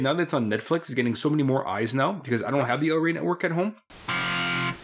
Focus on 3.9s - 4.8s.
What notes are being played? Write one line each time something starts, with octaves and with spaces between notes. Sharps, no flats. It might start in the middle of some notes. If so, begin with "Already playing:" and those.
C3 F3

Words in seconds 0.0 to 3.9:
Now that it's on Netflix, it's getting so many more eyes now because I don't have the El Rey network at home.